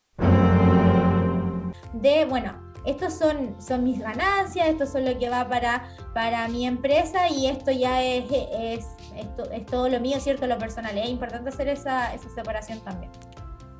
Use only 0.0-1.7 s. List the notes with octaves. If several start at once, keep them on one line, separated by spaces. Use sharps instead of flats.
F1 F#2 C4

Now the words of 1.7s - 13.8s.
De, bueno, estos son, son mis ganancias, esto son lo que va para, para mi empresa y esto ya es, es, esto, es todo lo mío, ¿cierto? Lo personal. Es importante hacer esa, esa separación también.